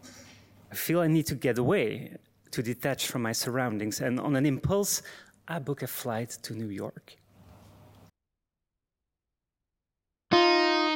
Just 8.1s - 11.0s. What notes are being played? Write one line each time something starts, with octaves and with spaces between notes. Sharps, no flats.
D#4 F4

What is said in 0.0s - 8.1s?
I feel I need to get away, to detach from my surroundings, and on an impulse, I book a flight to New York.